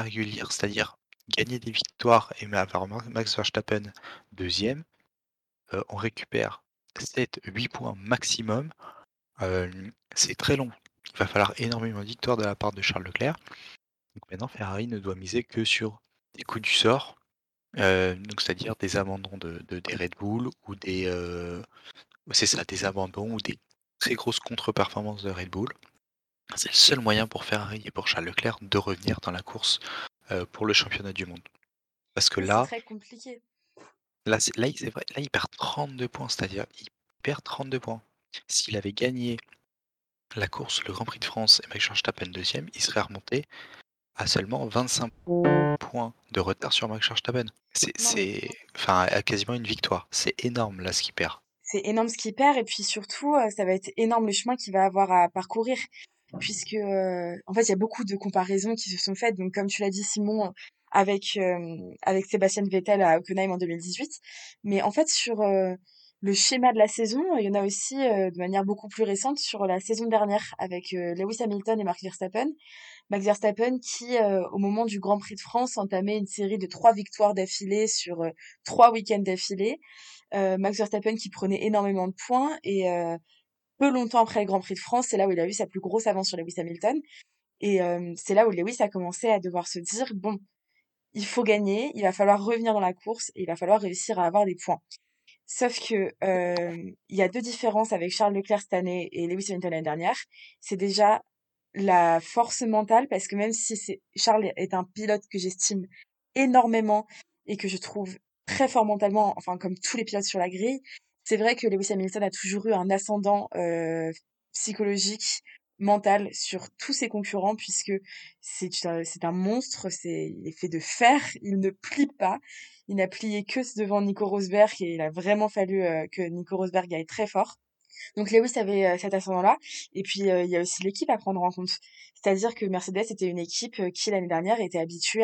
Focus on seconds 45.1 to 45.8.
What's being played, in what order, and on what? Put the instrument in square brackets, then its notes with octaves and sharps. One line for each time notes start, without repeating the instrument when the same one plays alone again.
[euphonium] F3
[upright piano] D3